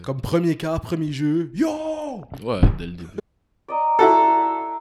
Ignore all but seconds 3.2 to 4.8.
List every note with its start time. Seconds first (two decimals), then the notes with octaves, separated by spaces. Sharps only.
3.68 D5 D#5 A#5
3.99 E4 F#4 A4 A#5 C6 D6
4.40 E5